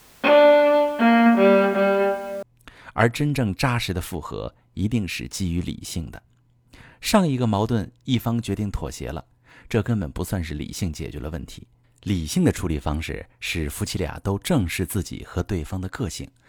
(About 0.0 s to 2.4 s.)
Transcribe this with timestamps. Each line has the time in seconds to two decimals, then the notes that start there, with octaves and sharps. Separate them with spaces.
0.23 D4
1.00 A#3
1.37 G3
1.75 G3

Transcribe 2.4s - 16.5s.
而真正扎实的复合，一定是基于理性的。上一个矛盾，一方决定妥协了，这根本不算是理性解决了问题。理性的处理方式是夫妻俩都正视自己和对方的个性，